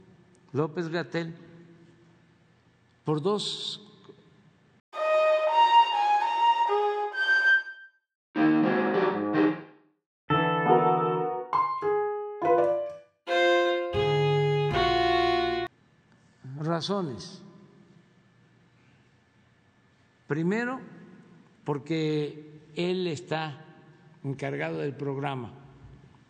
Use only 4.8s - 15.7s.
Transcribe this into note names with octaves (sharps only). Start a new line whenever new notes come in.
D#5
A#5
G#5
A#5
G#4
G6
D#3 A#3 D#4
G#3 C4 F4 F#4
F#3 D4 F#4 G4
G#2
D#3 F3 D#4 G4 G#4
D3 E3 A4
B3 F#4 A#4
C6
G#4
F4 B4
D5
F4 C5
G#2 D3 G#4
A#1 F4 F#4